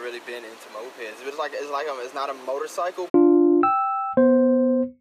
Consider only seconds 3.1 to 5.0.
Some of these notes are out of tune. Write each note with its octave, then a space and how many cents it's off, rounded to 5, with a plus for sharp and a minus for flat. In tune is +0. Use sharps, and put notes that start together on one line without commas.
D4 +0 F4 +0
G5 +0 E6 +0
B3 +0 C5 +0